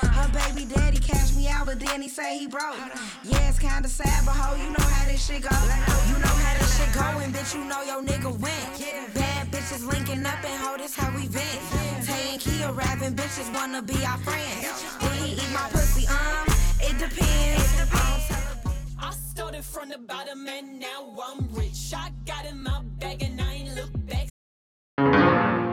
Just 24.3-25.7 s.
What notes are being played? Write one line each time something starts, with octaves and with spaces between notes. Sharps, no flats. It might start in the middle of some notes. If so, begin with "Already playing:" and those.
C#3
E2
G2
F3
A#2